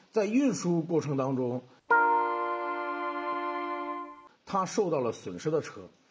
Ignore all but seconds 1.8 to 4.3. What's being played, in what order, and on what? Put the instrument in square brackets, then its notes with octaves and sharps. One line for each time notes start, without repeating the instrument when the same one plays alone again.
[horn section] D4 F4 C6 [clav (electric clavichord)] A#4